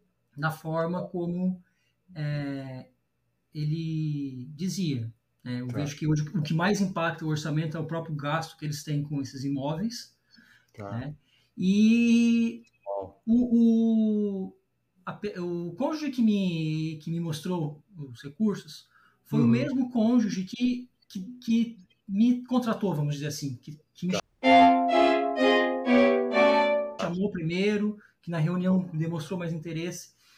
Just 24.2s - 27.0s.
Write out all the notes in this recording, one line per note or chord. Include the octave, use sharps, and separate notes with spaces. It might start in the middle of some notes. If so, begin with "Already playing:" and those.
C4 F4 A4 F5
C#4 F4 G#4 E5
C4 F4 G#4 D#5
B3 E4 G4 C#5
A3 C#4 F#4 A4 D5